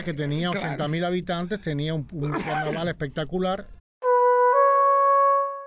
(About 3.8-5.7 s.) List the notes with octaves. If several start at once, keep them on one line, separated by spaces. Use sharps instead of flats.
B4
C#5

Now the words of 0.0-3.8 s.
que tenía 80 mil habitantes, tenía un carnaval espectacular.